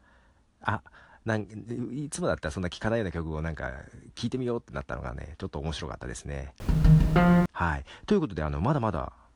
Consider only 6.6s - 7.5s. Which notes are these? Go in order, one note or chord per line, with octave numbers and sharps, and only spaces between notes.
D#3
D#3
D#3
F3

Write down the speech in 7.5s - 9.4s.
はい。ということで、あの、まだまだ、